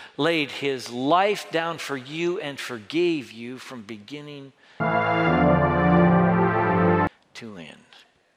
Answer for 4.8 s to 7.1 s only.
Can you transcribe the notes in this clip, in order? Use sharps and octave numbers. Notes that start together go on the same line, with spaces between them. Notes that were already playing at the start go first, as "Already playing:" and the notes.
Already playing: A2 E3 F5
E2 D3 F3 D5
A2 F3 G4
A4
G2 F3 A4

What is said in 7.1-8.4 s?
to end.